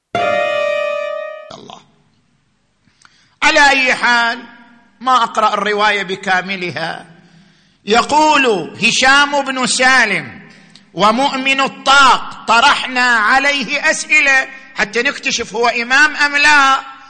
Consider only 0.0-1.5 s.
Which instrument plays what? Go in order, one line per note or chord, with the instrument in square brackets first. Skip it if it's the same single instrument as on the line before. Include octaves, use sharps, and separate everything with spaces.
[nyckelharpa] D5 D#5 [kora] F5